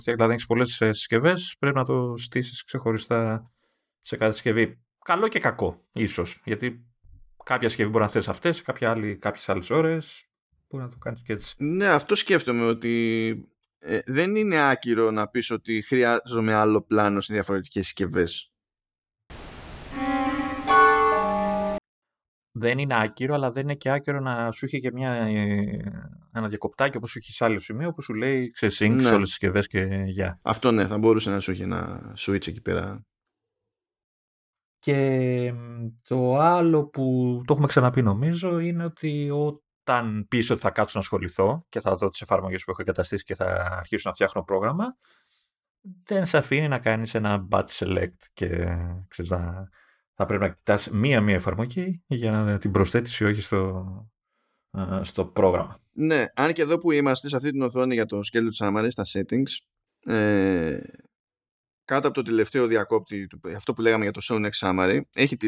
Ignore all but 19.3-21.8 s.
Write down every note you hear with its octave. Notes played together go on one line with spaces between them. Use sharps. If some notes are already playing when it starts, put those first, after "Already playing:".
C4 C#4
D4
D4 A4 G5 C#6 F#6
G3 D#5 G#5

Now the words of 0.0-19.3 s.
φτιάξει. Δηλαδή, έχεις πολλές συσκευές, πρέπει να το στήσεις ξεχωριστά σε κάθε συσκευή. Καλό και κακό, ίσως. Γιατί κάποια συσκευή μπορεί να θέσει αυτές, κάποια άλλη, κάποιες άλλες ώρες. Μπορεί να το κάνεις και έτσι. Ναι, αυτό σκέφτομαι ότι ε, δεν είναι άκυρο να πεις ότι χρειάζομαι άλλο πλάνο σε διαφορετικές συσκευές.